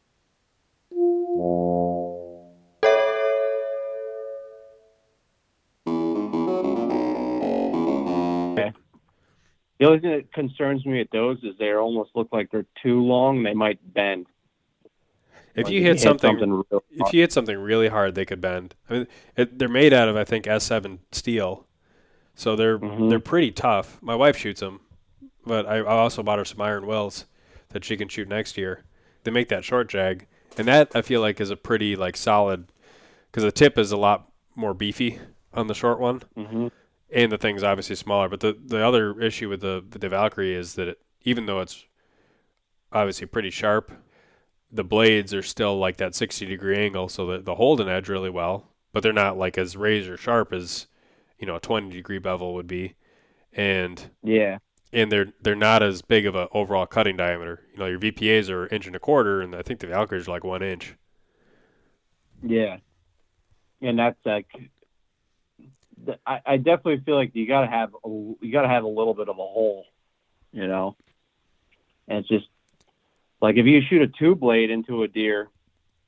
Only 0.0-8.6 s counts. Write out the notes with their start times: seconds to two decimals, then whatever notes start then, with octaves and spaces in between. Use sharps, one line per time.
0.94 F4
1.38 F2
2.83 A4 C#5 E5
5.86 E2
6.14 G#2
6.33 E2
6.47 F#3
6.63 C#2
6.75 A#2
6.89 B1
7.15 B1
7.40 F#1
7.73 E2
7.87 C#2
8.06 F2